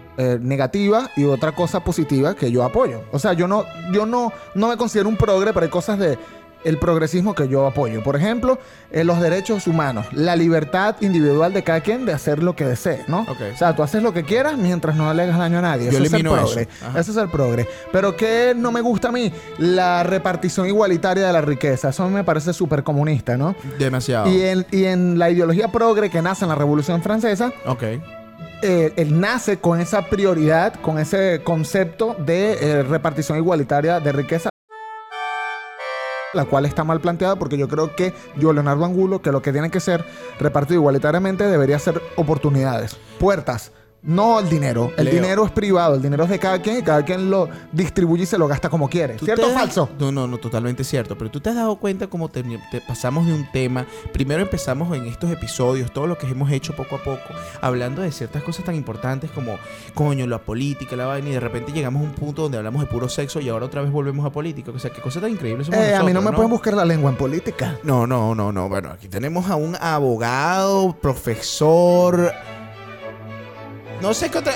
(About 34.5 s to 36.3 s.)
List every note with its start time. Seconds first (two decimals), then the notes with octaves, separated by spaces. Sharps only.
34.71 A4
35.11 A4 F#5 G5 D6 G6
35.79 C5 D5 E5 G5 A#5 C#6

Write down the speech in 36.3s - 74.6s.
la cual está mal planteada porque yo creo que yo, Leonardo Angulo, que lo que tiene que ser repartido igualitariamente debería ser oportunidades, puertas. No el dinero. El Leo. dinero es privado, el dinero es de cada quien y cada quien lo distribuye y se lo gasta como quiere. ¿Tú ¿Cierto te o das- falso? No, no, no, totalmente cierto. Pero tú te has dado cuenta cómo te, te pasamos de un tema. Primero empezamos en estos episodios, todo lo que hemos hecho poco a poco, hablando de ciertas cosas tan importantes como, coño, la política, la vaina, y de repente llegamos a un punto donde hablamos de puro sexo y ahora otra vez volvemos a política. O sea, qué cosa tan increíble somos Eh, a mí no nosotros, me pueden buscar la lengua en política. No, no, no, no. Bueno, aquí tenemos a un abogado, profesor. No sé qué otra.